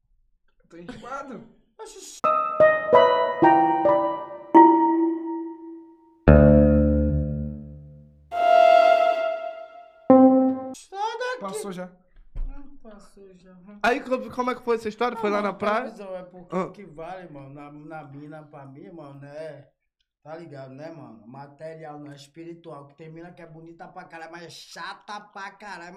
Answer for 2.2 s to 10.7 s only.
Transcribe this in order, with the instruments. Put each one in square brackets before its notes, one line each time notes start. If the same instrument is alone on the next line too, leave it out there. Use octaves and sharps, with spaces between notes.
[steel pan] D#5 D#6 E6
D#5
B4 C#5 D#5 E5 A#5 B5
E4 F4 G5 A#5
D5 B5
[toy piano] E4 F4
[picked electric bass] D2
[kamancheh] E5 F5
[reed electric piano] C4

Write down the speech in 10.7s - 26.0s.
Passou já. Passou já. Aí como é que foi essa história? Foi lá na praia? Visão, é porque Ah. que vale, mano, na, na mina pra mim, mano, é. Tá ligado, né, mano? Material, não é espiritual. Que tem mina que é bonita pra caralho, mas é chata pra caralho.